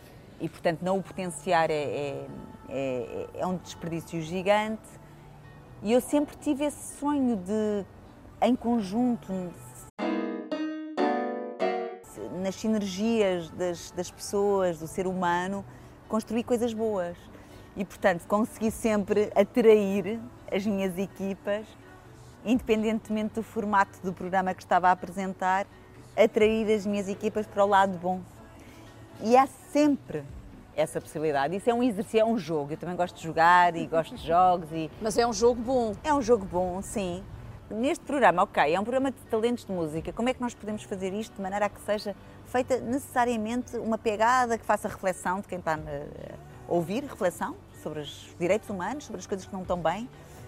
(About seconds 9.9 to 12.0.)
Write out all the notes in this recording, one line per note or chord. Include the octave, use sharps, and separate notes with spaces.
G#3 A#3 B3 D#4 E4
D#4
A3 B3 D4 F4 F#4
G3 A#3 F#4 E5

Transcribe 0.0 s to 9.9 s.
E, portanto, não o potenciar é, é, é, é um desperdício gigante. E eu sempre tive esse sonho de, em conjunto,